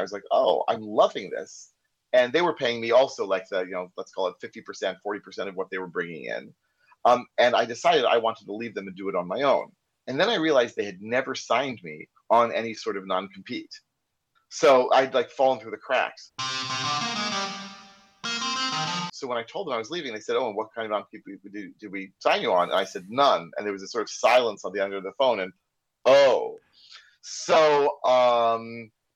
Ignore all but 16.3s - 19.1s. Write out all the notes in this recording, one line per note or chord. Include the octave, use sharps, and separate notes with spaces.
C3
C3
D3
A#3
G#3
G3
A#3
C4
C4
D#3
F3